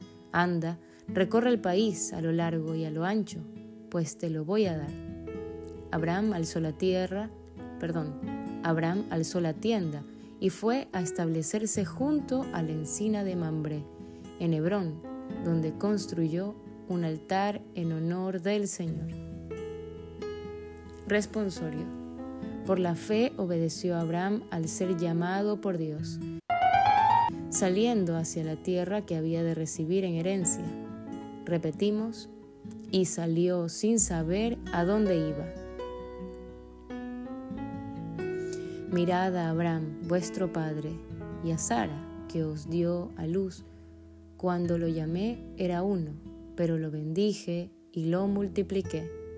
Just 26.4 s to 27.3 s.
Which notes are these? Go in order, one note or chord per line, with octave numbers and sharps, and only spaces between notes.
F5
F#5
G5
G#5
A5
A#5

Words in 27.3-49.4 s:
saliendo hacia la tierra que había de recibir en herencia. Repetimos, y salió sin saber a dónde iba. Mirad a Abraham, vuestro padre, y a Sara, que os dio a luz. Cuando lo llamé era uno pero lo bendije y lo multipliqué.